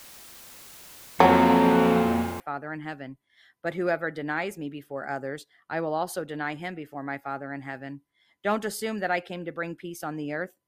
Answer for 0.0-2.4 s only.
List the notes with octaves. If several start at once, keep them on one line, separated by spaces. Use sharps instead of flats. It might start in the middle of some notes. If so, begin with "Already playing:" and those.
F2 F#3 A#3 F4 F#4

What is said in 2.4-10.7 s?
Father in heaven. But whoever denies me before others, I will also deny him before my Father in heaven. Don't assume that I came to bring peace on the earth.